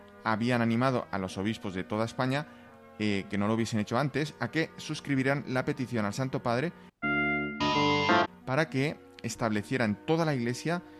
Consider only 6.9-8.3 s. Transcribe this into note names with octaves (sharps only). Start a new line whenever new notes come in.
D2 F5
D2 G2 D#5
D3 C6
A2 F3 A3